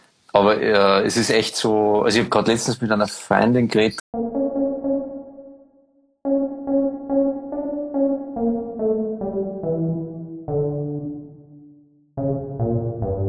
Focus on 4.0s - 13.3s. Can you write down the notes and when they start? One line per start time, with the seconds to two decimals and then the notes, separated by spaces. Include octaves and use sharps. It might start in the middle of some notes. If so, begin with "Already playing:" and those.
4.14 A#3
4.35 C#4
4.56 C#4
4.84 C#4
6.25 C#4
6.67 C#4
7.10 C#4
7.52 D4
7.94 C#4
8.36 A#3
8.79 A3
9.21 G3
9.63 E3
10.48 D3
12.17 C#3
12.59 A#2
13.02 G2